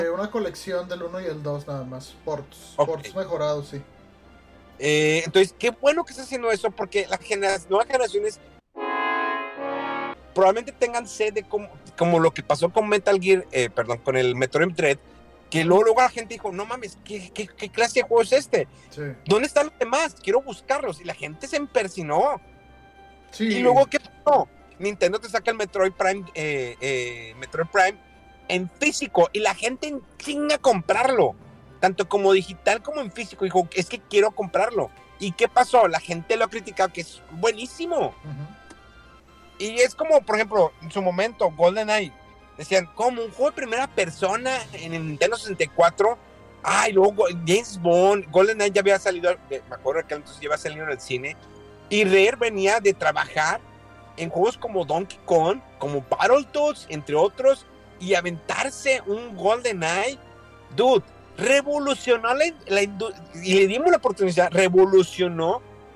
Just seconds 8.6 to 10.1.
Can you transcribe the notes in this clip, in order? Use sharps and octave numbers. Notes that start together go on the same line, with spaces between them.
C4 C#4 E4 F#4 G#4 A4
D#2 A#2 C#4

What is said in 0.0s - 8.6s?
Eh, una colección del 1 y el 2 nada más. Ports. Ok. Ports mejorados, sí. Eh, entonces, qué bueno que estás haciendo eso porque las nuevas generaciones